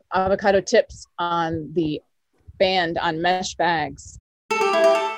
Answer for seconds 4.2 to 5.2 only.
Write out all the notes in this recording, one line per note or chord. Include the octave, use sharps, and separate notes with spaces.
A4
G4
E4
G4
A4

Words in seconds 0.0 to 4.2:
avocado tips on the band on mesh bags.